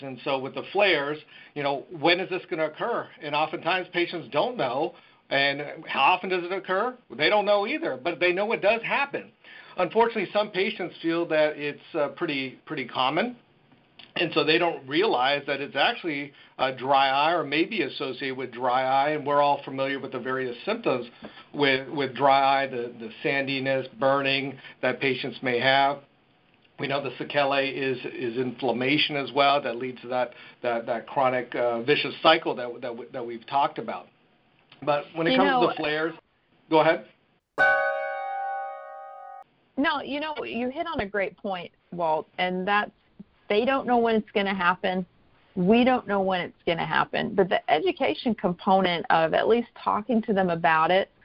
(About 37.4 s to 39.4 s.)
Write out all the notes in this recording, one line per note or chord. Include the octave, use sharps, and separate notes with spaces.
C#5 D#5 F#5 G5